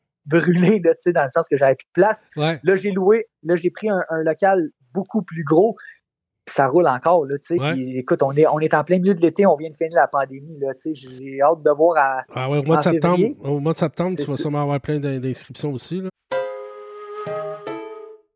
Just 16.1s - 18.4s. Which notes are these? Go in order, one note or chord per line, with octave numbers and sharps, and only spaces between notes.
G#4 C5 F5 B5
D#3
E4 A4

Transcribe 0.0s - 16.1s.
brûlé, là, dans le sens que j'avais plus de place. Ouais. Là, j'ai loué, là, j'ai pris un, un, local beaucoup plus gros. Ça roule encore, là, tu sais. Ouais. Écoute, on est, on est en plein milieu de l'été, on vient de finir la pandémie, là, tu sais. J'ai hâte de voir à. Ah ouais, au mois de septembre, au mois de septembre, tu vas sûrement avoir plein d'inscriptions aussi, là.